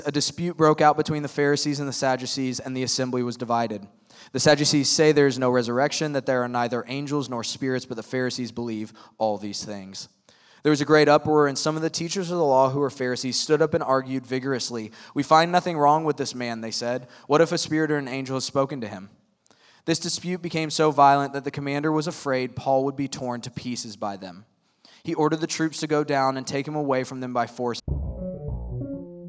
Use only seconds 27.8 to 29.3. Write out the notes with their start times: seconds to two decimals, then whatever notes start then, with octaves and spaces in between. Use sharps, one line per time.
27.87 C#2
28.01 A#1
28.17 F#3
28.34 D3
28.47 A#1
28.68 B2
28.81 C#4
28.93 F3